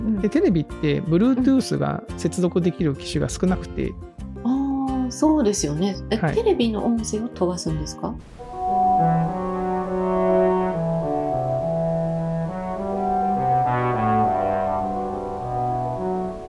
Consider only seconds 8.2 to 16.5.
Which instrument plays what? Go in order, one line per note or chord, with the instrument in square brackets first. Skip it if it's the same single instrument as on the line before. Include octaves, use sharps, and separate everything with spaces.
[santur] B3
F#4
[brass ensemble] G3 [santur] B3
[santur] D4
[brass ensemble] E3 [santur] C4
[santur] C4
[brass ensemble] F#3 [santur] G4
[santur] C4
D4
D4
[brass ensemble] F#3 [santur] C5
[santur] E5
E4
E4
E4
A4
[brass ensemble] E3 [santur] A3
[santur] C5
[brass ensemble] D3 [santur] F#4
[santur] D4
[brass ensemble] C3 [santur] E4
[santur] E4
[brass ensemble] E3 [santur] E5
[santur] E5
E4
E4
E4
E5
[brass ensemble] F#3 [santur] A4
[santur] A4
[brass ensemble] G3 [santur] F#4
[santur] B3
C5
B3
[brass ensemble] C3 [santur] B3
[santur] B3
[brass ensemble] B2 [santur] D4
[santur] G3
[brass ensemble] A2 [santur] F#4
[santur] F#4
[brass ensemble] G2 [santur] E5
[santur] C5
D4
D4
[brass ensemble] G2 [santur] C4
[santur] F#4
[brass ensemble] G2 [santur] C4
[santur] C4
[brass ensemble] B2 [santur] B3
[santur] B4
E4
B3
[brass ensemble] F#3 [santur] E4
[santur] A3
A3